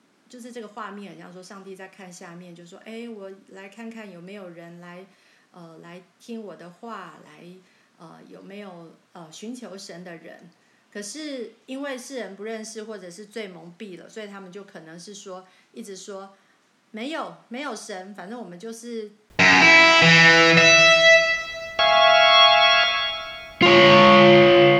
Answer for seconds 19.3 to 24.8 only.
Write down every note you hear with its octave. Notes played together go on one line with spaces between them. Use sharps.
F#2
E4
E3
E5
E5 F5 G#5 C#6
F4 C#5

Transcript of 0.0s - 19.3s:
就是这个画面很像说上帝在看下面，就说，哎，我来看看有没有人来，呃，来听我的话，来呃，有没有呃寻求神的人？可是因为世人不认识或者是最蒙蔽了，所以他们就可能是说，一直说没有没有神，反正我们就是